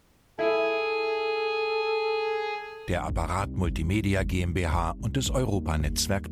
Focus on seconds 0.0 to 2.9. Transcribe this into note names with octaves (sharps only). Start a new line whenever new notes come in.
E4 G#4 A4